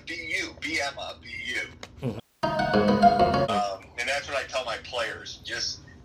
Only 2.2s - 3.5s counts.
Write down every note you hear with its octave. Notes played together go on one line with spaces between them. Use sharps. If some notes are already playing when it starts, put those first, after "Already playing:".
D#4
F#5
G#2
B3
F5
F2
C#4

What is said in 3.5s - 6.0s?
Um, and that's what I tell my players. Just